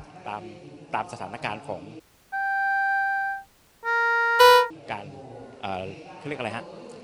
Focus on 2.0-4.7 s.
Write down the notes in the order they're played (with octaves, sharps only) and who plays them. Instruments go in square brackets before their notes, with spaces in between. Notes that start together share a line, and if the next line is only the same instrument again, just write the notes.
[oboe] G5
A#4
[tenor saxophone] B4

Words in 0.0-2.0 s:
ตามตามสถานการณ์ของ